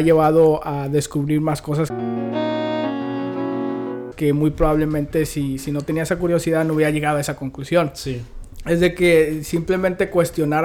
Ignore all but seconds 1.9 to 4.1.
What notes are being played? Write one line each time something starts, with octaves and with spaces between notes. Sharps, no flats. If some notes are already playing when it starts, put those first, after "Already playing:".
Already playing: A#2 F#4
A#3
C#4
D#4 C#5
F#4
A#3
A#3 C#4
B2
F#3
C#4 E4
A#3
B2
B4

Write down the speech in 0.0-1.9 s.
llevado a descubrir más cosas